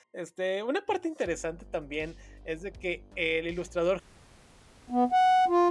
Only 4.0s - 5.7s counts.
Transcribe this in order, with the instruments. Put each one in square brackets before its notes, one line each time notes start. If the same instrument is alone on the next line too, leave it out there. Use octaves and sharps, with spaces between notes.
[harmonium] B3
F#5
F4